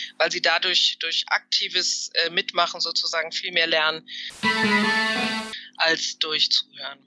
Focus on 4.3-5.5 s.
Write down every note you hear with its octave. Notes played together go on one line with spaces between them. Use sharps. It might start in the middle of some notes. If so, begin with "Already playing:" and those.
A3 B5
A5
G#3
B5
A3 A5
B3
A3